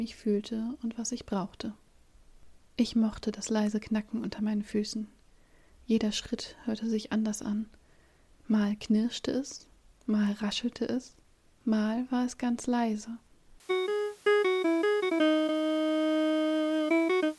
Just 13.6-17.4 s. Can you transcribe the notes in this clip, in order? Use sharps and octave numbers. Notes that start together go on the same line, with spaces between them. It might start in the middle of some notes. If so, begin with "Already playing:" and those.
F#4
G#4
G#4
F#4
E4
G#4
F#4
E4
D#4
D#4
E4
F#4
D#4